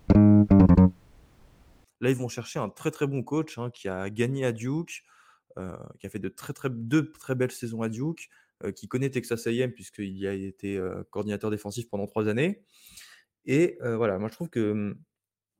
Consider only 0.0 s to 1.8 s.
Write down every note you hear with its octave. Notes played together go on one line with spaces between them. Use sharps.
G2
G#2
G2
F#2
F2
F#2